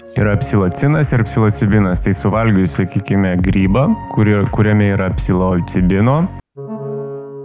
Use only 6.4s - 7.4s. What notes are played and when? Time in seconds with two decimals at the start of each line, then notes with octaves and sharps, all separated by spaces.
6.57 C#3
6.67 A3
6.78 C#3